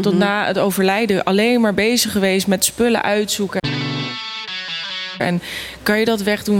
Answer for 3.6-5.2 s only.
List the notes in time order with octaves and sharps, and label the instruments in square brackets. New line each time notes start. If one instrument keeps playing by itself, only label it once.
[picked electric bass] B2 D3 [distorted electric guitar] A3
[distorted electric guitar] B3
A3
F#3
E3
G3
F#3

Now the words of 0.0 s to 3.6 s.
tot na het overlijden alleen maar bezig geweest met spullen uitzoeken.